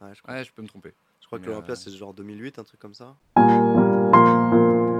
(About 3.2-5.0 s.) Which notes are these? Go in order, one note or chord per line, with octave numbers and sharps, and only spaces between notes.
A#2 G3 A#3 G#5
A#2 G3 A#3
A#2 F3 A#3 C6
A#2 F3 A#3